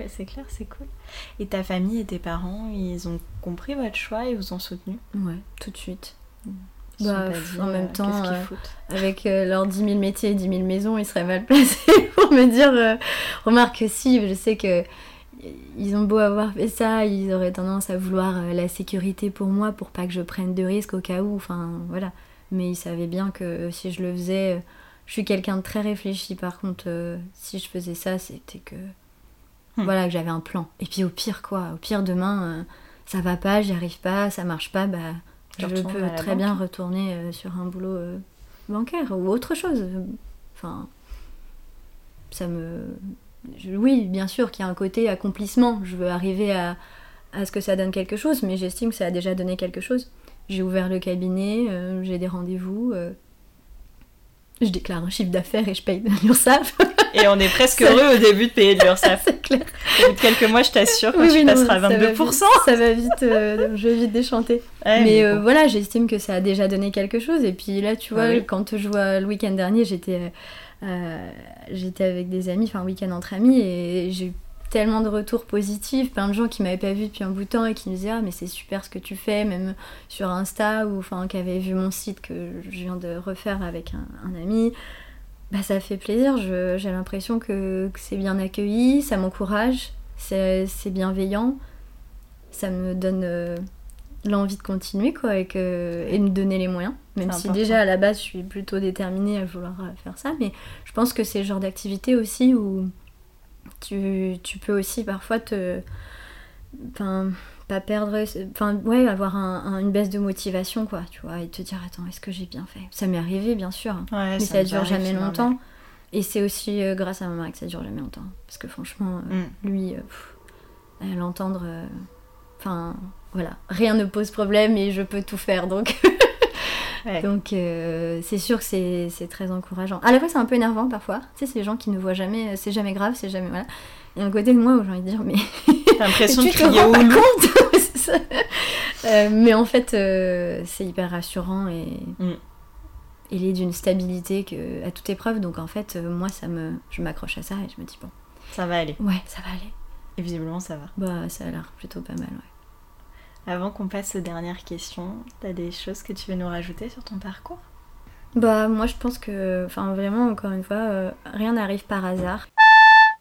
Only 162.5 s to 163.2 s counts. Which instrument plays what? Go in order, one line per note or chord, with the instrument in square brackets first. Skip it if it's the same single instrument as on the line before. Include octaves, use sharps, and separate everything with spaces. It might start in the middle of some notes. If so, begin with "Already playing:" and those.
[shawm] A5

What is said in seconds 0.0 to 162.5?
clair, c'est cool. Et ta famille et tes parents, ils ont compris votre choix et vous ont soutenu Ouais, tout de suite. Bah, en même euh, temps, euh, avec euh, leurs 10 000 métiers et 10 000 maisons, ils seraient mal placés pour me dire remarque si, je sais que ils ont beau avoir fait ça, ils auraient tendance à vouloir la sécurité pour moi pour pas que je prenne de risques au cas où, enfin voilà. Mais ils savaient bien que si je le faisais je suis quelqu'un de très réfléchi, par contre, si je faisais ça, c'était que. Hmm. Voilà, que j'avais un plan. Et puis au pire, quoi, au pire, demain, euh, ça va pas, j'y arrive pas, ça marche pas, bah, je peux très bien retourner euh, sur un boulot bancaire ou autre chose. Enfin, ça me. oui, bien sûr qu'il y a un côté accomplissement. Je veux arriver à, à ce que ça donne quelque chose, mais j'estime que ça a déjà donné quelque chose. J'ai ouvert le cabinet, j'ai des rendez-vous je déclare un chiffre d'affaires et je paye l'URSSAF. Et on est presque heureux au début de payer de l'URSSAF. c'est clair. Au bout de quelques mois, je t'assure, quand tu passeras à 22%. Ça va vite, euh, je vais vite déchanter. mais, euh, voilà, j'estime que ça a déjà donné quelque chose. Et puis là, tu vois, ah quand je vois le week-end dernier, j'étais euh, j'étais avec des amis, enfin, un week-end entre amis, et j'ai eu tellement de retours positifs, plein de gens qui m'avaient pas vu depuis un bout de temps et qui me disaient ah mais c'est super ce que tu fais, même sur Insta ou enfin qui avaient vu mon site que je viens de refaire avec un, ami. Bah ça fait plaisir, j'ai l'impression que, c'est bien accueilli, ça m'encourage, c'est bienveillant, ça me donne euh, l'envie de continuer quoi et, que, et de me donner les moyens. Même si déjà à la base je suis plutôt déterminée à vouloir faire ça, mais je pense que c'est le genre d'activité aussi où tu, tu peux aussi parfois te. Enfin, pas perdre. Enfin, ouais, avoir une baisse de motivation, quoi, tu vois, et te dire, attends, est-ce que j'ai bien fait? Ça m'est arrivé, bien sûr, hein. mais ça, dure jamais longtemps. Et c'est aussi euh, grâce à ma mère que ça dure jamais longtemps. Parce que franchement, euh, mm. lui, euh, l'entendre. Enfin, voilà, rien ne pose problème et je peux tout faire, donc. Donc euh, c'est sûr que c'est très encourageant. À la fois c'est un peu énervant parfois. Tu sais, c'est les gens qui ne voient jamais, c'est jamais grave, c'est jamais voilà. Il y a un côté de moi où j'ai envie de dire mais t'as l'impression de crier au loup. Euh, mais en fait euh, c'est hyper rassurant et mm. il est d'une stabilité que à toute épreuve. Donc en fait moi ça me, je m'accroche à ça et je me dis bon. Ça va aller. Ouais, ça va aller. Et visiblement ça va. Bah ça a l'air plutôt pas mal ouais. Avant qu'on passe aux dernières questions, t'as des choses que tu veux nous rajouter sur ton parcours? Bah moi je pense que, enfin vraiment encore une fois, euh, rien n'arrive par hasard.